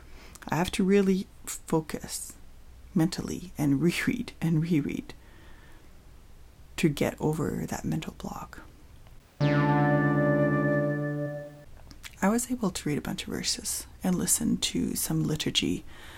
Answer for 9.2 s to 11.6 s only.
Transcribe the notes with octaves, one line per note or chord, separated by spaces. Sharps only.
C#2 D3 D5